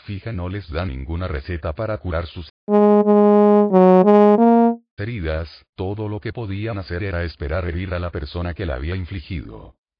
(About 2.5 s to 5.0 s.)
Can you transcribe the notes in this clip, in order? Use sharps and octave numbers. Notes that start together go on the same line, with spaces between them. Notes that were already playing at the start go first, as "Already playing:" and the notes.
G#3
G#3
F#3
G#3
A#3